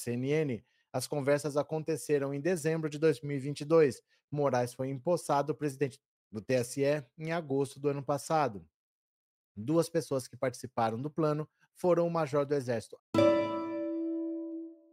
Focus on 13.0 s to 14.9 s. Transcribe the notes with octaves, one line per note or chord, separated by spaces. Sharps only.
E4 D5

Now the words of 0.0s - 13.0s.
CNN. As conversas aconteceram em dezembro de 2022. Moraes foi empossado presidente do TSE em agosto do ano passado. Duas pessoas que participaram do plano foram o major do Exército